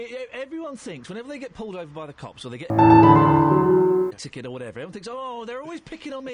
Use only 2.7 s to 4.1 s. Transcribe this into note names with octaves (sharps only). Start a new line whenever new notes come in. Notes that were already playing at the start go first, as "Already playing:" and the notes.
Already playing: A1
E2 A5
A5
D3 B5
C6
E2
F#3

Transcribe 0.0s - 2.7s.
I- I- everyone thinks whenever they get pulled over by the cops or they get